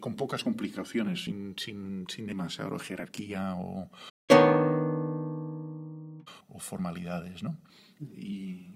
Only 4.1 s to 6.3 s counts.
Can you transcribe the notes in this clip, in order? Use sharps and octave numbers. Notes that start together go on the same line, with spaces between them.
D#3 B3 D4 C#5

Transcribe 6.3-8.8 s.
o formalidades. ¿no? Y,